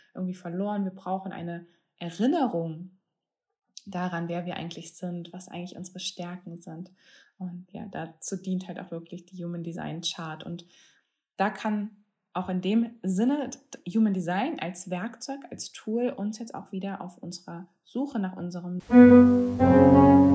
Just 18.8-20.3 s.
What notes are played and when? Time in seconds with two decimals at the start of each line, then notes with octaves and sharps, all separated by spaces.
18.90 G2 B3
19.59 F#2 C#3 C4
19.93 C#4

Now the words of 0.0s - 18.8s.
irgendwie verloren. Wir brauchen eine Erinnerung daran, wer wir eigentlich sind, was eigentlich unsere Stärken sind. Und ja, dazu dient halt auch wirklich die Human Design Chart. Und da kann auch in dem Sinne Human Design als Werkzeug, als Tool uns jetzt auch wieder auf unserer Suche nach unserem